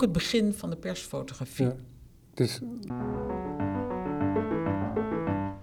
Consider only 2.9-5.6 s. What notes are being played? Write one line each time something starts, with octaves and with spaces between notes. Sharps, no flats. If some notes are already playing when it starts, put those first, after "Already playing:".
Already playing: B2
C#2
B3
F#3
D3
G2
B3
F#3
D3
G2
A3
E3
G2
A1
A3
E3
G2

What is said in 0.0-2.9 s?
het begin van de persfotografie. Ja, dus